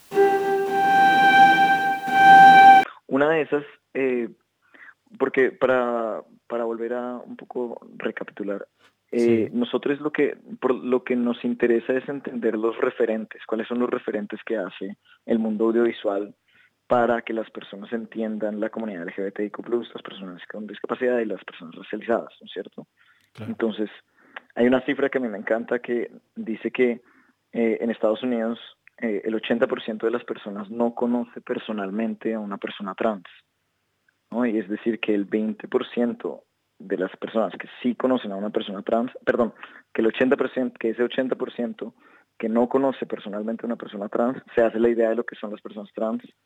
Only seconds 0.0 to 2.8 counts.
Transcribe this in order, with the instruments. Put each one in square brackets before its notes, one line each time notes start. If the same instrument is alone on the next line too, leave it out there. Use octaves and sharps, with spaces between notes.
[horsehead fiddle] G4
G5
G5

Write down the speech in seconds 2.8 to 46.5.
una de esas, eh, porque para, para volver a un poco recapitular, eh, nosotros lo que, por lo que nos interesa es entender los referentes, cuáles son los referentes que hace el mundo audiovisual para que las personas entiendan la comunidad LGBTIQ+, las personas con discapacidad y las personas racializadas, ¿no es cierto? Entonces, hay una cifra que a mí me encanta que dice que eh, en Estados Unidos eh, el 80% de las personas no conoce personalmente a una persona trans. ¿no? Y es decir, que el 20% de las personas que sí conocen a una persona trans, perdón, que el 80%, que ese 80% que no conoce personalmente a una persona trans, se hace la idea de lo que son las personas trans